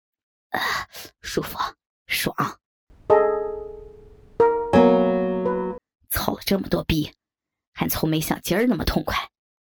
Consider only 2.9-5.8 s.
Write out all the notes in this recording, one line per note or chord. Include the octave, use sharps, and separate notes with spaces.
G#4 A4 D#5
A#4
F#3 A#3 B3 A#4 G#5
B4